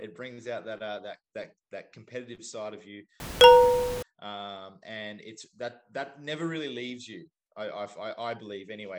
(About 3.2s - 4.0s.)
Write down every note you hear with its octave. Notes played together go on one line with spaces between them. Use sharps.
B4 A#5